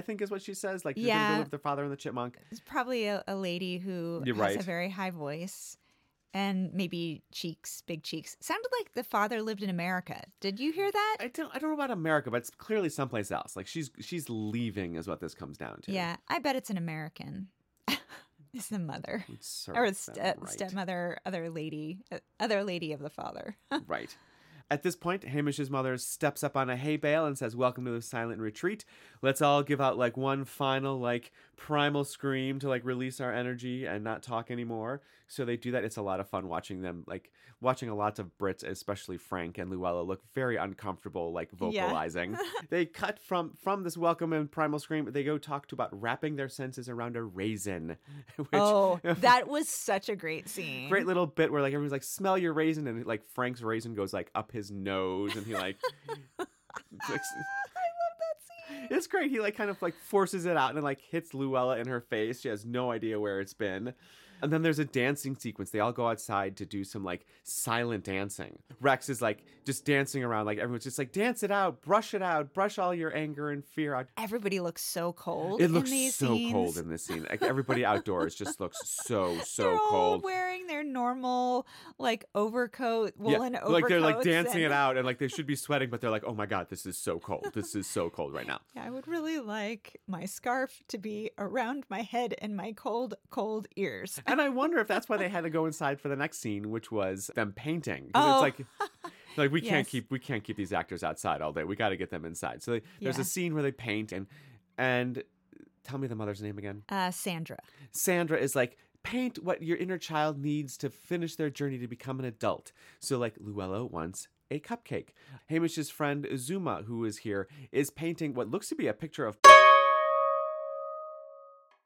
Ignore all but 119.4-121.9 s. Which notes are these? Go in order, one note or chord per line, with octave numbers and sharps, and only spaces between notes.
C#5 D#5